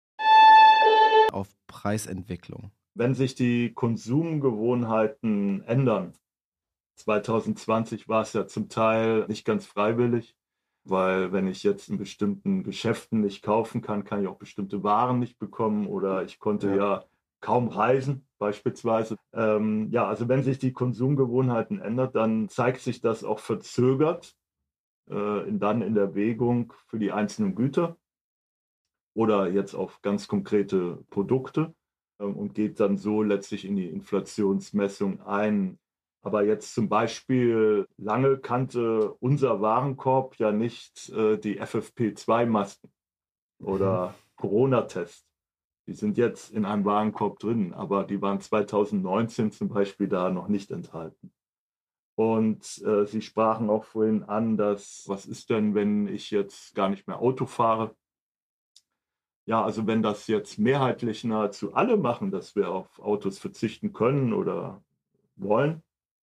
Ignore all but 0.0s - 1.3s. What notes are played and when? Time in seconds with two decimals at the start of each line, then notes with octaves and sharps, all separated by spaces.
0.21 A5
0.85 A4